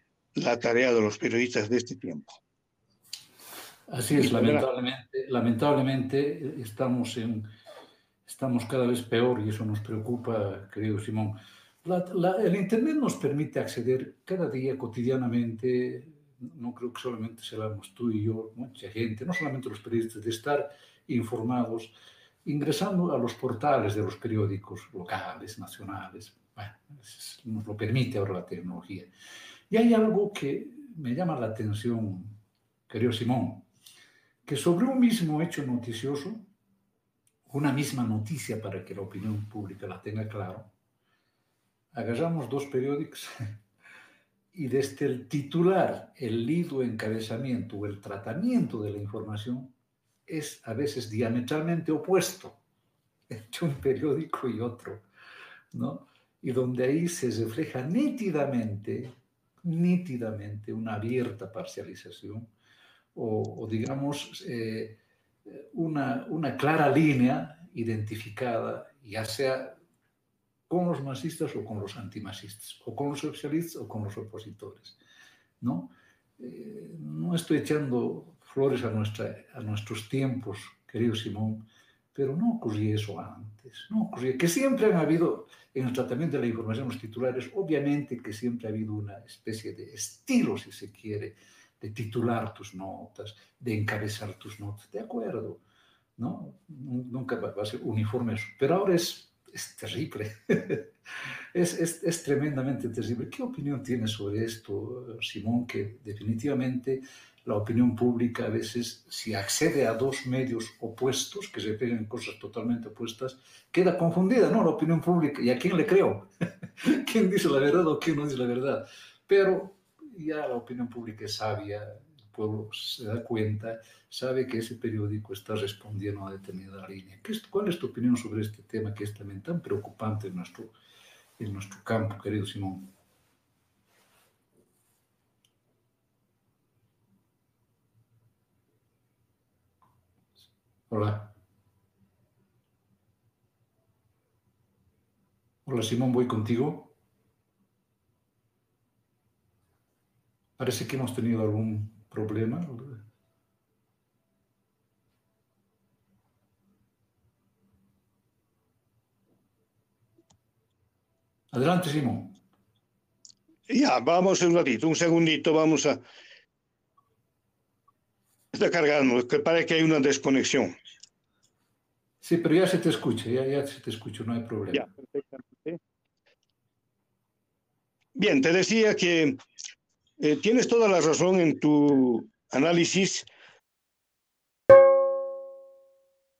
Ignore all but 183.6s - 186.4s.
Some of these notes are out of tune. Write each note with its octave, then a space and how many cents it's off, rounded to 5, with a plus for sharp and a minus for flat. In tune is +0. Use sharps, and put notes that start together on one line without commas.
C#5 -40